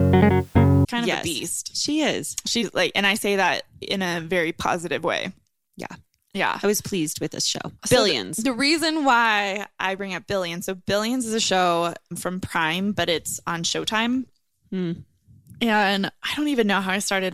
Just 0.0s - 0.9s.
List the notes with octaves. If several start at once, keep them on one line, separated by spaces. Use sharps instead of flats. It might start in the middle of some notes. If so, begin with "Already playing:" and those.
Already playing: F#2 C#3
F#3
G#3
F#3
F#2 C#3 A#3